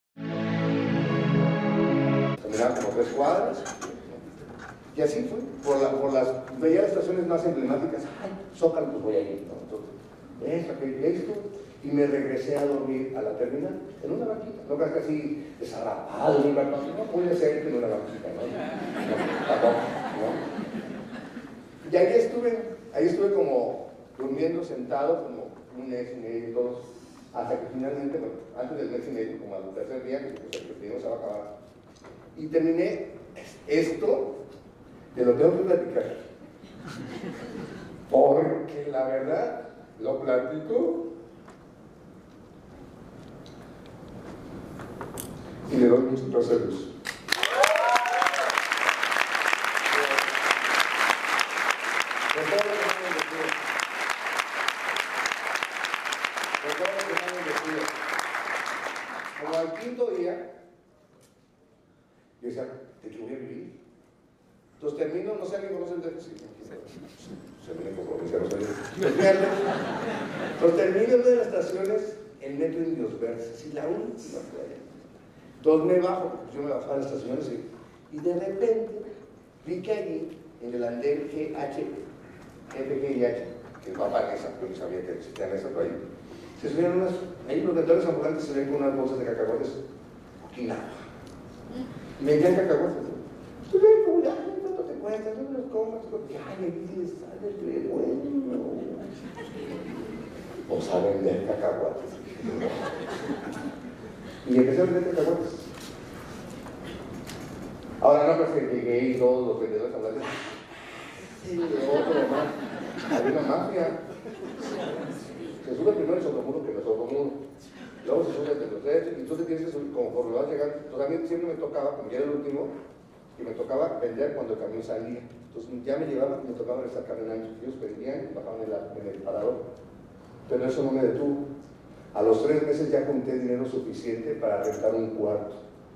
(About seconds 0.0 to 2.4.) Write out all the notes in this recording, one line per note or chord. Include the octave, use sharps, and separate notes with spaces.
A2 E3 A3 C#4
C#3 E3 G#3 C#5
C#3 G#3 C#4 E4